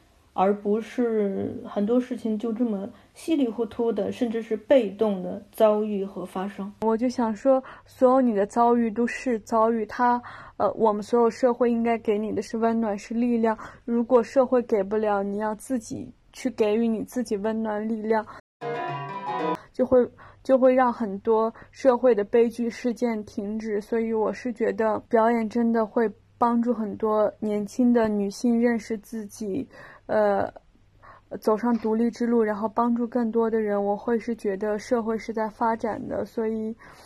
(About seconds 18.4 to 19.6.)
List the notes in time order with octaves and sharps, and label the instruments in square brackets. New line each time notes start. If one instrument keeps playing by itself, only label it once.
[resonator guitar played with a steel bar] D3 G#3 A#3
B2 C#4 F4 F#4
C#3 G4
G3 C4
F3 B3 F#4 C5 G#5
F3 F#3 A3 D#4 A#4 B4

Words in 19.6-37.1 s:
就会。就会让很多社会的悲剧事件停止，所以我是觉得表演真的会帮助很多年轻的女性认识自己，呃，走上独立之路，然后帮助更多的人。我会是觉得社会是在发展的，所以